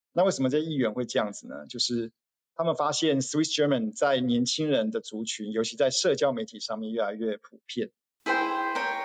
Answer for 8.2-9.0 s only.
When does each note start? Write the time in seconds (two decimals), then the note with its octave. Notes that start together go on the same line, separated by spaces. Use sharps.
8.26 E4 G#4 C5 G5
8.75 C#5 G5 A#5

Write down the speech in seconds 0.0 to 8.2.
那为什么这些议员会这样子呢？就是 他们发现 Swiss German 在年轻人的族群，尤其在社交媒体上面越来越普遍。